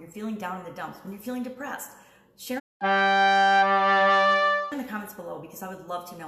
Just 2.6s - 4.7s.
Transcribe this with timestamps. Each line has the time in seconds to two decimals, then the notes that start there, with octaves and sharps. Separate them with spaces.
2.83 G3 G5
3.64 D5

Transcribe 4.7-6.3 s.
in the comments below because I would love to know